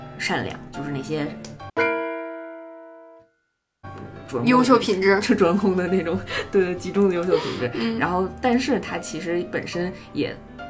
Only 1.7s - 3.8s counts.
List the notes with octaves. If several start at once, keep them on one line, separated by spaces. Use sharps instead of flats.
E4 A#4 F#6 C7 D7